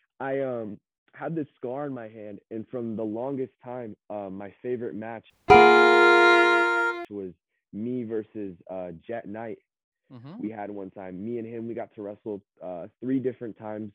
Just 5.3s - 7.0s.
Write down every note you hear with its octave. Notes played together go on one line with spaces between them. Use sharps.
A#3 F4 G#4 A#4 F#5 G#5 B5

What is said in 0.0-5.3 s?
I um had this scar on my hand, and from the longest time, um, my favorite match